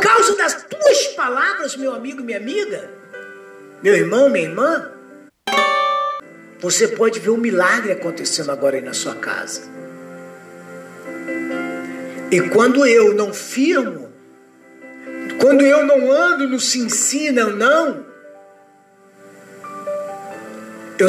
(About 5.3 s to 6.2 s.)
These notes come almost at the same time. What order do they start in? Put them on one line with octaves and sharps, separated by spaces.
G5 C#5 D5